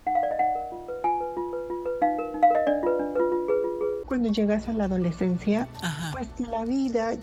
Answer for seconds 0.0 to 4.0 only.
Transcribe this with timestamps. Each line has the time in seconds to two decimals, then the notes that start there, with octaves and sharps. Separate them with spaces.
0.06 D#4 F#5
0.15 F5
0.23 A#4 D5
0.31 D#5
0.39 D#4 F#5
0.55 A#4
0.72 F4
0.88 B4
1.04 F4 G#5
1.20 B4
1.37 F4
1.53 B4
1.70 F4
1.85 B4
2.02 D#4 F5
2.19 A#4
2.34 D#4
2.43 F5
2.50 A#4 D#5
2.67 D4 D5
2.83 F4 B4
2.99 D4
3.15 F4 B4
3.32 F4
3.48 G#4 B4
3.64 F4
3.81 G#4 B4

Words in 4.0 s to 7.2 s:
cuando llegas a la adolescencia? Ajá. Pues que la vida